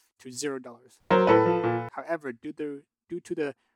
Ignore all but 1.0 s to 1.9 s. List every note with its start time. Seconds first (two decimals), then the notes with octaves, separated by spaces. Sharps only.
1.10 F#3 A#4 C5
1.27 A2 A4 B4
1.46 F3
1.63 A#2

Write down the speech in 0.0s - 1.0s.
to zero dollars.